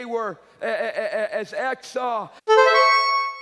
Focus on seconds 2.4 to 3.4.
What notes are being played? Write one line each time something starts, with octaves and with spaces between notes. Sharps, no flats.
A4
C5
E5
C#6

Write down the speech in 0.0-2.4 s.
were, as Achsah